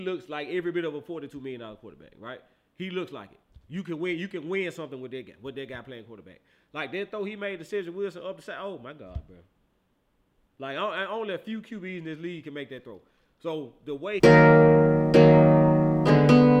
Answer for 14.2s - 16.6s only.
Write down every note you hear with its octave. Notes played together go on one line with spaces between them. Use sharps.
D#3 F#3 A#3 A#4
D#3 F#3 A#3
D3 G#3 B3
B3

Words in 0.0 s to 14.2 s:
looks like every bit of a forty-two million dollar quarterback, right? He looks like it. You can win. You can win something with that guy. With that guy playing quarterback, like that throw he made decision Wilson up the side. Oh my God, bro! Like only a few QBs in this league can make that throw. So the way